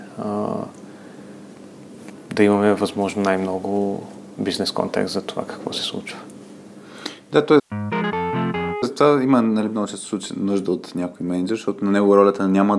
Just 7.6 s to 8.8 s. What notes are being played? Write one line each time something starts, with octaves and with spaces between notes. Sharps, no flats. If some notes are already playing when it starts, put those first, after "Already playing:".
G#2
F3 G#3 A#4
G#4
F2 A4
C3 F3 A3
F2 G#4